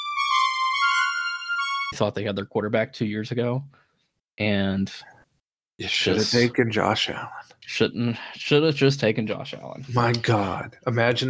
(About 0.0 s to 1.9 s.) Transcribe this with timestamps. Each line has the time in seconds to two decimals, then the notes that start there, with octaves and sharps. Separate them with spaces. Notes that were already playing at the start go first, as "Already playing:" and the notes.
Already playing: D6
0.16 C#6
0.30 C6
0.72 C#6
0.82 F6
0.91 F#6
1.01 F6
1.58 C#6